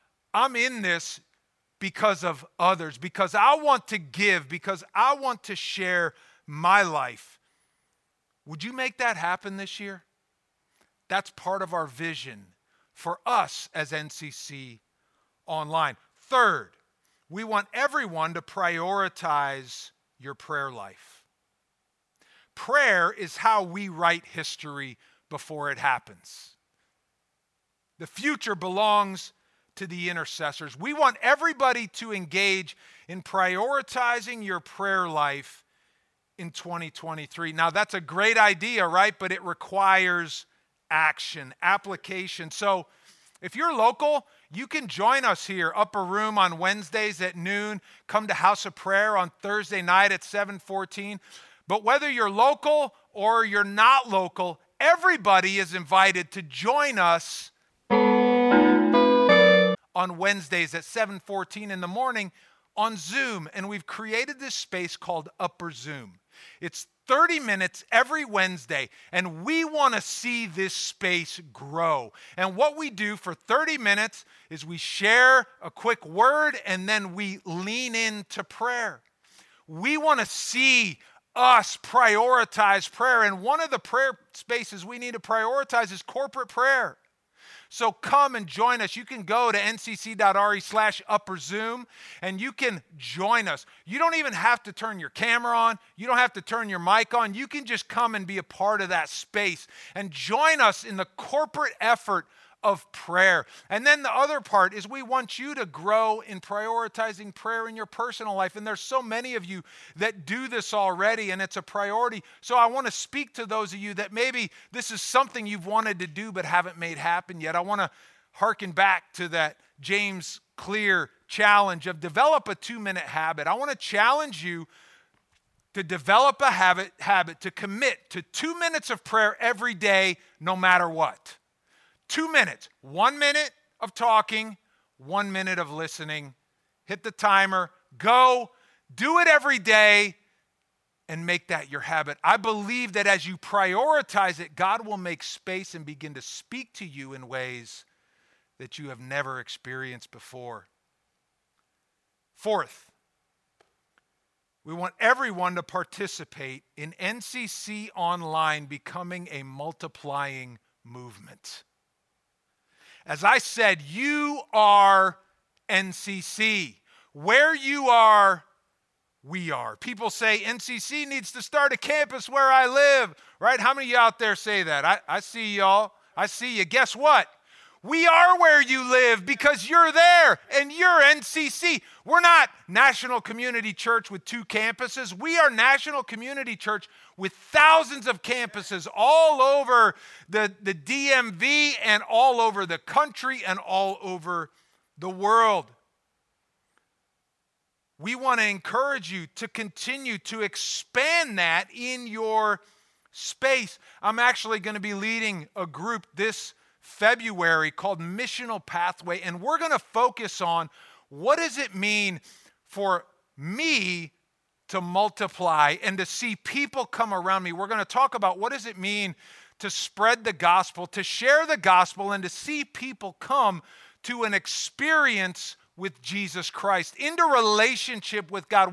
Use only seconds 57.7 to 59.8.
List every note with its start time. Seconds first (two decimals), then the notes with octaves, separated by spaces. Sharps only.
57.91 G#3 B3 A4 A5
58.51 A3 D#4 F4
58.94 C4 B4
59.29 F#3 A#4 B4 D5